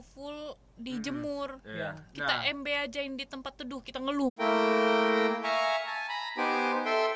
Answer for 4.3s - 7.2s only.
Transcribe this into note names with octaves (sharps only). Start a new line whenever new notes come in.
A3 A#3 E4 A#4 G5
E5 F5 G#5 A#5 C#6
G#5 A5
A#5 B5
B3 D#4 G4 C5 G#5 D6
A4 E5 G5 C6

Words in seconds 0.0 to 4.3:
full dijemur. Iya. Kita Nah, MB ajain di tempat teduh, kita ngeluh